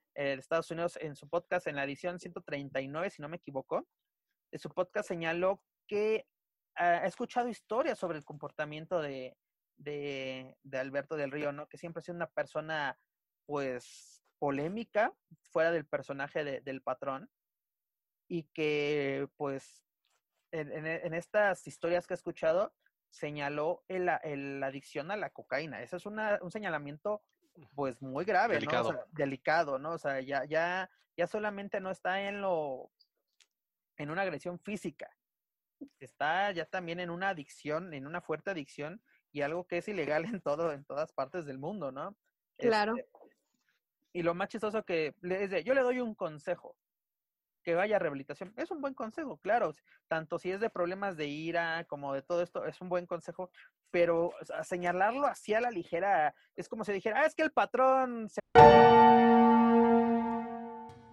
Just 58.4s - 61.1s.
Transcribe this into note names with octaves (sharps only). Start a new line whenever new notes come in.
A#3 A#4 D5 F#5 A5